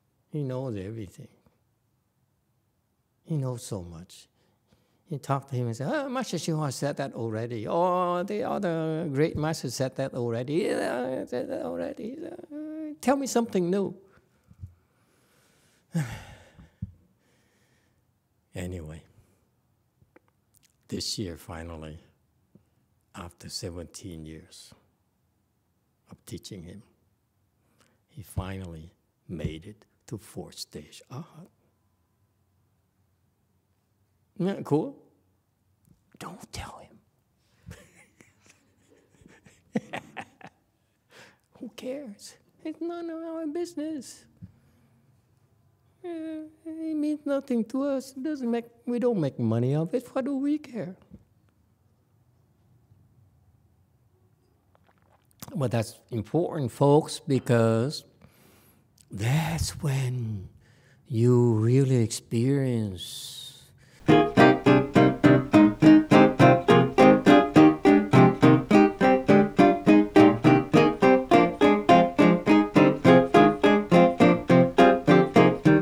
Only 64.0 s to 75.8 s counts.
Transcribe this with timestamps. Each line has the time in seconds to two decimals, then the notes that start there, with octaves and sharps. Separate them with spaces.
64.09 D#3 A#3 F4 G#4
64.37 C3 G3 A#3 D#4 G4
64.66 C3 G3 D4 G#4
64.95 C3 G3 A#3 D#4
65.24 C3 D#3 G3 D4
65.53 A#2 G#3 D#4
65.82 D#3 G#3 D#4
66.11 D3 G#3 C4 D#4 G4
66.40 C3 D#3 G3 C4 F4
66.68 C3 F3 A#3 F4 G#4
66.98 D#3 G#3 C4 G4
67.27 G3 D4 F4 G#4
67.56 D#3 A#3 D#4 G4
67.85 G#3 D4 G4
68.13 C3 F3 G#3 D4 G4
68.42 C3 D#3 A#3 D#4
68.71 G#3 D#4 G4
69.01 G3 C4 G4
69.29 D3 G#3 D4 G4
69.59 G3 D4 F4
69.87 G#3 D#4 G#4
70.16 A#2 G#3 D#4 G4
70.44 C3 D#3 A#3 D4 G4
70.74 D#3 A#3 D#4 G#4
71.02 G3 C4 G4
71.31 F3 A#3 D4 F4
71.61 G#3 D4 G#4
71.89 F3 G#3 C4 F4
72.19 F3 G#3 D4
72.47 G#3 D#4 G#4
72.76 D3 G3 C4 D#4
73.05 C3 F3 C4 F4 G#4
73.34 D#3 G#3 D4 F4 G#4
73.64 G#3 D4 G#4
73.92 F3 G#3 C4 F4
74.20 A#2 F3 A#3 D4
74.50 C3 F3 C4
74.78 G3 C4 F4 G#4
75.08 D3 F3 C4 G4
75.36 C3 F3 A#3 D#4 G#4
75.65 D#3 G3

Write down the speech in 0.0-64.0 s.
He knows everything. He knows so much. You talk to him and say, oh, Master Hsuan said that already. Oh, the other great master said that already. Said that already. Uh, tell me something new. anyway, this year finally, after 17 years of teaching him, he finally made it to fourth stage Arhat. That cool? Don't tell him. Who cares? It's none of our business. Uh, it means nothing to us. It doesn't make, we don't make money of it. What do we care? But that's important, folks, because that's when you really experience